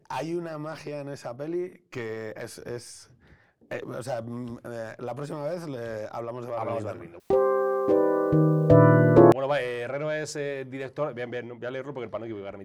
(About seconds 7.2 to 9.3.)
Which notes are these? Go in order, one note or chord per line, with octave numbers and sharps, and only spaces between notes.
G4 C5
D#4 G4 B4 D5
D#3
A#2 D#3 D4 B4 D5 E5
C4 E4 F4 G#4 A4 C#5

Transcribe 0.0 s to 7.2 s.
hay una magia en esa peli que es... es eh, o sea, mm, eh, la próxima vez le hablamos de Barry Hablamos Lyndon.